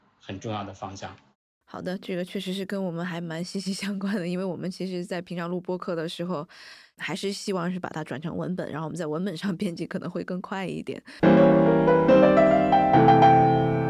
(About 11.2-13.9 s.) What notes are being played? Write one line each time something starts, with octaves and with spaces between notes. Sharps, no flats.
E3 G3 A#3 C#4 C5
C#5
C#5
A#4
B4
D#3 G3 C4 C5
D5
E5
F5
G5
C3 E3 A3 G5
G5
G5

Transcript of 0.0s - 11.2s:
很重要的方向。好的，这个确实是跟我们还蛮息息相关的，因为我们其实在平常录播客的时候。还是希望是把它转成文本，然后我们在文本上编辑可能会更快一点，